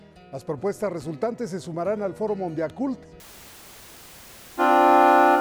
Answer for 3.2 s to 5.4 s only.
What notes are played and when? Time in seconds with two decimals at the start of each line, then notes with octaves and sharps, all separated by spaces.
4.58 C4 D4 F4